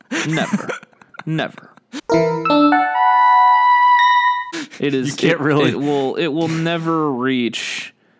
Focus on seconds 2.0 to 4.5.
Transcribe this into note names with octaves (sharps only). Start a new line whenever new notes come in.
E3 E4 A#4
D4 E6
F#5 A5
B5
A#6